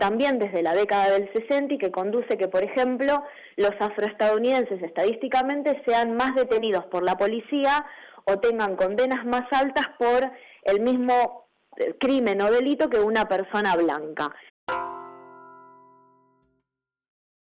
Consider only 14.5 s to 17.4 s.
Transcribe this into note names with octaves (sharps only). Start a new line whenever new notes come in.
C3 F3 B5 E6 F6